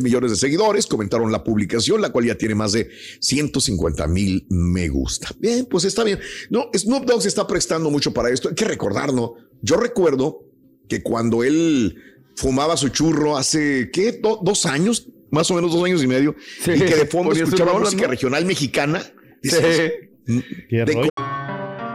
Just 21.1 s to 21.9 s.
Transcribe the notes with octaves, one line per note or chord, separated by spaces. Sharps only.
C#3 C#6
G3
A#3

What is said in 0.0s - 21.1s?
millones de seguidores comentaron la publicación, la cual ya tiene más de 150 mil me gusta. Bien, pues está bien. No, Snoop Dogg se está prestando mucho para esto. Hay que recordar, ¿no? Yo recuerdo que cuando él fumaba su churro hace, ¿qué? Do- dos años, más o menos dos años y medio, Sí, y que de fondo escuchaba música ¿no? regional mexicana. Sí. Qué te rollo.